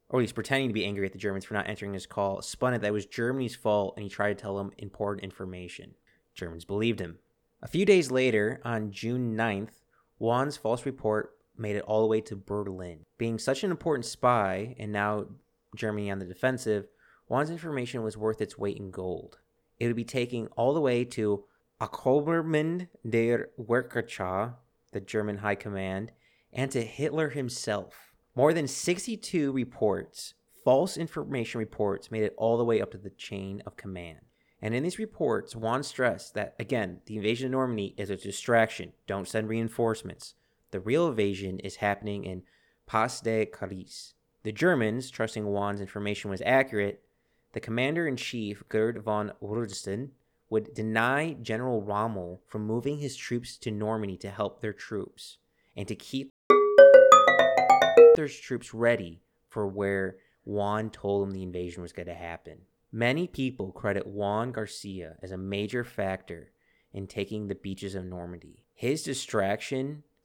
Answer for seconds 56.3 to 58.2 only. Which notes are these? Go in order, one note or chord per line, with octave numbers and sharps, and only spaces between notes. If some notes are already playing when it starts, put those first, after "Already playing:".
G#4
C#5
C5
D#6
F5
E5
F#5
G5
E5
A#4